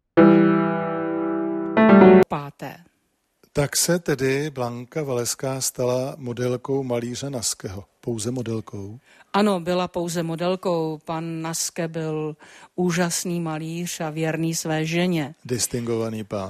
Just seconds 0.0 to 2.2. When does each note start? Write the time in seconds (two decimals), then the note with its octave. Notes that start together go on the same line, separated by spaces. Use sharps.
0.17 E3 G3
1.77 A3
1.89 G3
2.01 F#3